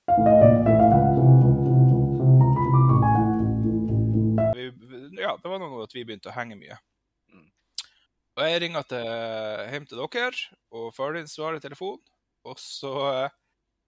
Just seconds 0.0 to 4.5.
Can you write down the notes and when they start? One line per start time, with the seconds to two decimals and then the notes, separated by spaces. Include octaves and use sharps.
0.08 F5
0.17 A2 E3
0.26 D#5
0.41 A#1 D5
0.66 A2 E3 E5
0.80 F5
0.92 C#2 F#5
1.17 C3 E3
1.42 C#2
1.66 C3 E3
1.91 C#2
2.16 C3 E3
2.40 C#2 A#5
2.56 B5
2.65 C3 E3
2.74 D6
2.89 A1 C#6
3.02 G#5
3.14 A2 E3 F#5
3.39 A1
3.64 A2 E3
3.89 A1
4.13 A2 E3
4.38 E5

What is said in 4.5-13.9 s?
Vi- Ja, det var noe at vi begynte å henge mye. Og jeg ringer til, hjem til dere, og far din svarer i telefon. Og så,